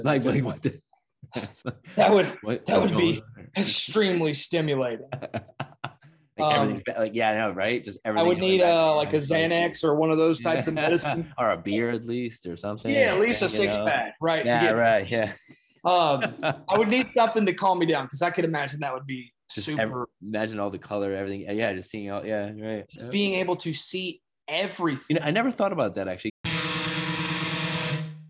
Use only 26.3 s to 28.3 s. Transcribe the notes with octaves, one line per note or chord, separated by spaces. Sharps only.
D#3 E3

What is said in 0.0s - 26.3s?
like like what? The, that would what that would be extremely stimulating. Like um, everything's like yeah, I know, right? Just everything. I would need back uh, like a Xanax or one of those types of medicine. or a beer at least or something. Yeah, at least a six know? pack, right? Yeah, right. Yeah. Um, I would need something to calm me down because I could imagine that would be Just super. imagine all the color, everything. Yeah, just seeing all. Yeah, right. Yeah. being able to see everything. You know, I never thought about that actually.